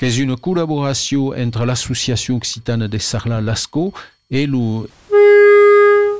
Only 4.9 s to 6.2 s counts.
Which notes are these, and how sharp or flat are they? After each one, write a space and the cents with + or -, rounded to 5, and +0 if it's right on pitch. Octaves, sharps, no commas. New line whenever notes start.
G#4 -20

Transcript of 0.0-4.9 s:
est une collaboration entre l'association occitane de Sarlat, l'ASCO, et le,